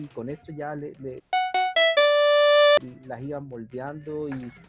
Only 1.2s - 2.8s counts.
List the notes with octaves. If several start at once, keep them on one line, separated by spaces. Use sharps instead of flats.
F#5
F#5
E5
D5